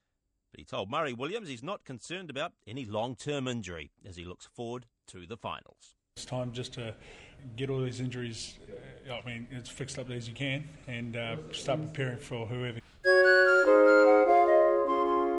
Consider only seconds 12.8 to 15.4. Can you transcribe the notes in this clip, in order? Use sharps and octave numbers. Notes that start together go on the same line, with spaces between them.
F#4 C#5 G#6
F#6
F6
D#4 G#4 C5
F6
F#5
F4 G#4 C#5 F5
D#5
C#4 F4 G#4 C6
C6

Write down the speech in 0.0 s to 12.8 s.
But he told Murray Williams he's not concerned about any long term injury as he looks forward to the finals. It's time just to get all these injuries, uh, I mean, it's fixed up as you can and uh, start preparing for whoever